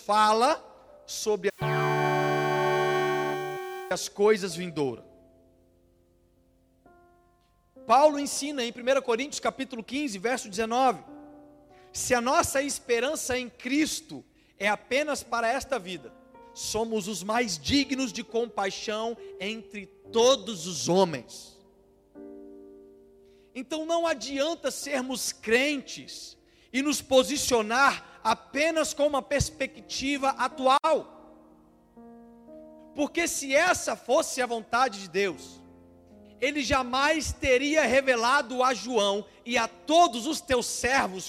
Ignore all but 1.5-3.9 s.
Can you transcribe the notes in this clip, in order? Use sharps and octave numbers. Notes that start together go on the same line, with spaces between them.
D3 A3 D4 F#4 G5